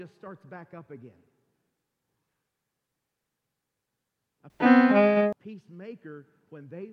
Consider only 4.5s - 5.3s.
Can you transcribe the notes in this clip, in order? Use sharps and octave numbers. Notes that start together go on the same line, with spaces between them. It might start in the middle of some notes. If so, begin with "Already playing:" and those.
B3 C4
G#3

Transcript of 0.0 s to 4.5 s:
just starts back up again. A